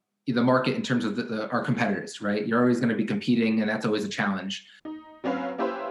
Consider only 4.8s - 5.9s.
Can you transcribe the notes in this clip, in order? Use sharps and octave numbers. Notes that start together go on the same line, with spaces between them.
D#4
F#3 C4 C#4 B4 F5
A#3 C#4 E4 G4 B4 C5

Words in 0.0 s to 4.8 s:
the market in terms of the, the, our competitors, right? You're always going to be competing, and that's always a challenge.